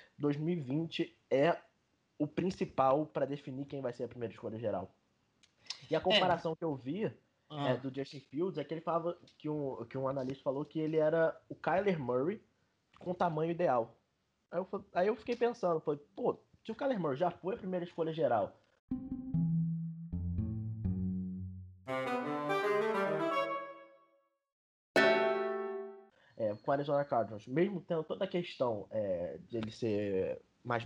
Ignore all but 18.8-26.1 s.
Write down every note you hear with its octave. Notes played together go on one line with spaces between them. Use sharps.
C4
C4
E3
F2
A2
F#2
C3
B3
D3
G4
G#3
A3
G3
D#3
E4
C#5
A3 F#4 G4 E5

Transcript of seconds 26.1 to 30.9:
é, com a Arizona Cardinals, mesmo tendo toda a questão é, de ele ser mais